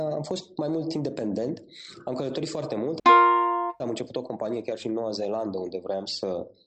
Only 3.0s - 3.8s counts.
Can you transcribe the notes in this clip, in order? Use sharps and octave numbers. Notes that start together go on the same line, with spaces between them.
F4 A#4